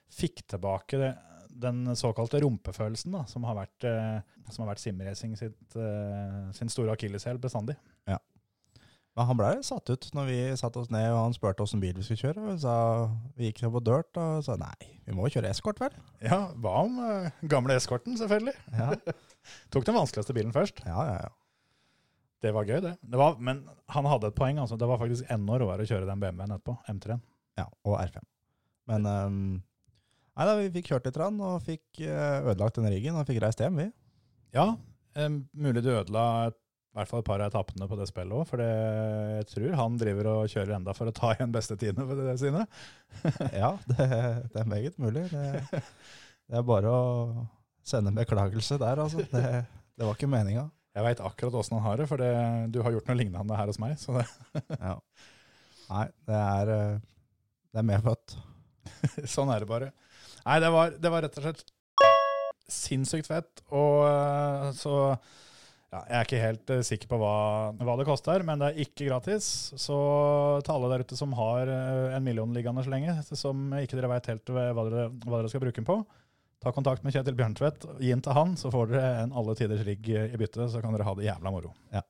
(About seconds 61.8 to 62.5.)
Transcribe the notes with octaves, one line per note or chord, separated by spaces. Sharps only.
C#5 E5 C#6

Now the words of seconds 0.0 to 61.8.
fikk tilbake det, den såkalte rumpefølelsen, da, som har vært, uh, som har vært simracing sitt, eh, sin store akilleshæl bestandig. Men han blei satt ut når vi satte oss ned og han spurte åssen bil vi skulle kjøre. Vi, sa, vi gikk på dirt og sa nei, vi må kjøre eskort, vel? Ja, hva om uh, gamle eskorten, selvfølgelig? Ja, Tok den vanskeligste bilen først. ja, ja. ja. Det var gøy, det. det var, men han hadde et poeng. altså. Det var faktisk enda råere å kjøre den BMW-en etterpå. M3-en. Ja, og R5. Men um, Nei da, vi fikk kjørt litt rann, og fikk eh, ødelagt den riggen og fikk reist hjem, vi. Ja, um, mulig du ødela et, i hvert fall et par av etappene på det spillet òg, for det, jeg tror han driver og kjører enda for å ta igjen bestetidene for det sine. Ja, det, det er meget mulig. Det, det er bare å sende en beklagelse der, altså. Det, det var ikke meninga. Jeg veit akkurat åssen han har det, for det, du har gjort noe lignende her hos meg. Ja. Nei, det er, det er medfødt. sånn er det bare. Nei, det var, det var rett og slett